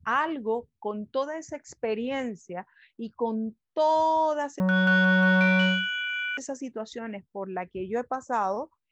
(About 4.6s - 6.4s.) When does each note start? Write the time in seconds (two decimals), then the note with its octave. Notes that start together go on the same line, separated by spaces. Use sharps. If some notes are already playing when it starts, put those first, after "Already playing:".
Already playing: F#3
4.69 F#6
4.87 F#6
5.04 F#6
5.23 F#6
5.41 D7
5.59 F#7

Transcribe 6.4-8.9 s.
esas situaciones por las que yo he pasado,